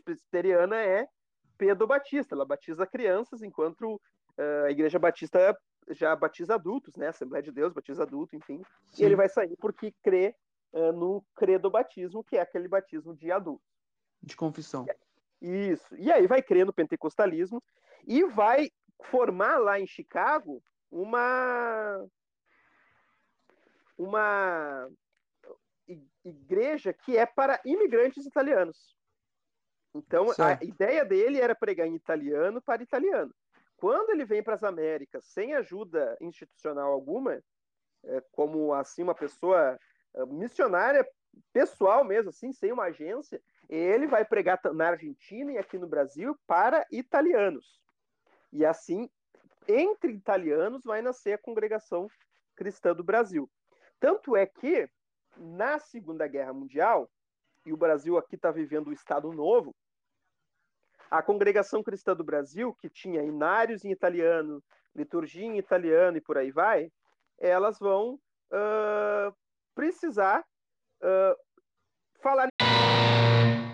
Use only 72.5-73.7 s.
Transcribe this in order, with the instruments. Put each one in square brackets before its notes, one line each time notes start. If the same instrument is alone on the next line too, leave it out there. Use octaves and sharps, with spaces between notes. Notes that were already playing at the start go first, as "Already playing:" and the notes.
[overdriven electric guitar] A#2 B4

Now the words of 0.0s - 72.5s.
presbiteriana é Pedro Batista, ela batiza crianças, enquanto a igreja batista já batiza adultos, né? Assembleia de Deus batiza adulto, enfim. Sim. E ele vai sair porque crê uh, no credo batismo, que é aquele batismo de adulto. De confissão. Isso. E aí vai crer no pentecostalismo e vai formar lá em Chicago uma uma igreja que é para imigrantes italianos. Então certo. a ideia dele era pregar em italiano para italiano. Quando ele vem para as Américas sem ajuda institucional alguma, é, como assim uma pessoa é, missionária pessoal mesmo, assim, sem uma agência, ele vai pregar na Argentina e aqui no Brasil para italianos. E assim, entre italianos, vai nascer a congregação cristã do Brasil. Tanto é que, na Segunda Guerra Mundial, e o Brasil aqui está vivendo o Estado Novo, a congregação cristã do Brasil, que tinha inários em italiano, liturgia em italiano e por aí vai, elas vão uh, precisar falar